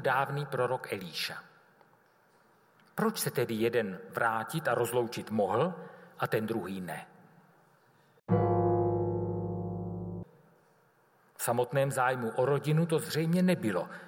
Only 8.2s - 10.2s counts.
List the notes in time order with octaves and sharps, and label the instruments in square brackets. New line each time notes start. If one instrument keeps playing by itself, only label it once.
[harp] G#1 F3 G#3 B4